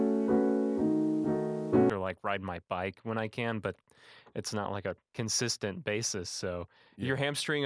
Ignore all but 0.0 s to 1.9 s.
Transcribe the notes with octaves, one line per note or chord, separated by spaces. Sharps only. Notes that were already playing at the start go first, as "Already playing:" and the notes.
Already playing: A3 C#4 F#4
A3 C#4 F#4 B4
D#3 A3 D#4 F#4 A4
D#3 A3 D#4 F#4 A4
B2 A3 C#4 F#4